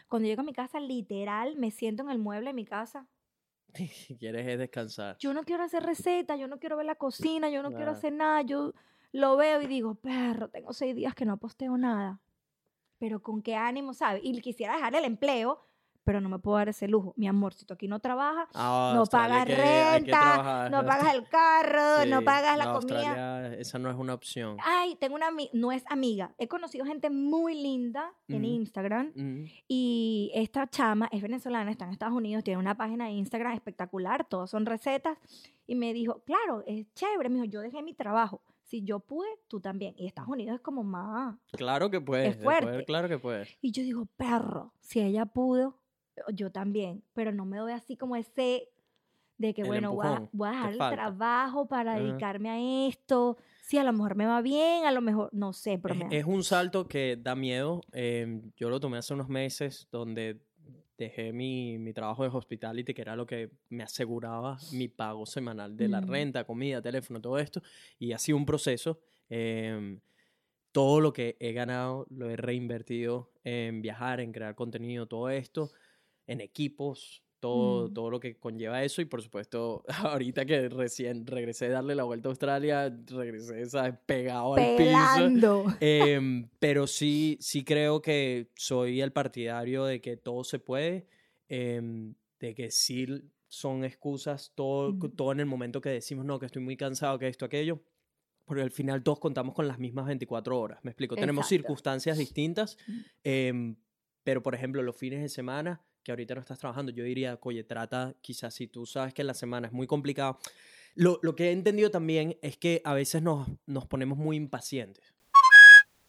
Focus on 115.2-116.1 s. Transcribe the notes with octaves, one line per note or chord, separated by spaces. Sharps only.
C#6
C6
G#6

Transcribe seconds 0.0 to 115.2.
Cuando llego a mi casa, literal, me siento en el mueble de mi casa. Quieres es descansar. Yo no quiero hacer receta, yo no quiero ver la cocina, yo no quiero hacer nada. Yo lo veo y digo, perro, tengo seis días que no posteo nada. Pero con qué ánimo, ¿sabes? Y quisiera dejar el empleo, pero no me puedo dar ese lujo. Mi amor, si tú aquí no trabajas, Ah, no Australia pagas renta, no pagas el carro, no pagas la comida. Esa no es una opción. Ay, tengo una amiga, no es amiga. He conocido gente muy linda en. Instagram Mm. y esta chama es venezolana, está en Estados Unidos, tiene una página de Instagram espectacular, todos son recetas. Y me dijo, claro, es chévere. Me dijo, yo dejé mi trabajo. Si yo pude, tú también. Y Estados Unidos es como más. Claro que puedes. de poder, fuerte. claro que puedes. Y yo digo, perro, si ella pudo, yo también. Pero no me doy así como ese de que, El bueno, voy a, voy dejar el trabajo para dedicarme a esto. Sí, a lo mejor me va bien, a lo mejor, no sé, pero Es, me es un salto que da miedo. eh, yo lo tomé hace unos meses donde dejé mi, mi trabajo de hospitality, que era lo que me aseguraba mi pago semanal de la Mm. renta, comida, teléfono, todo esto. Y ha sido un proceso. em, todo lo que he ganado lo he reinvertido en viajar, en crear contenido, todo esto, en equipos, todo, Mm. todo lo que conlleva eso. Y por supuesto, ahorita que recién regresé a darle la vuelta a Australia, regresé ¿sabes? pegado al piso. pelando. Em, pero sí, sí creo que soy el partidario de que todo se puede, em, de que sí son excusas, todo, Ujú. todo en el momento que decimos, no, que estoy muy cansado, que esto, aquello, porque al final todos contamos con las mismas 24 horas, me explico, tenemos Exacto. circunstancias distintas, em, pero por ejemplo los fines de semana, que ahorita no estás trabajando, yo diría, oye, trata, quizás si tú sabes que la semana es muy complicado, lo, lo que he entendido también es que a veces nos, nos ponemos muy impacientes.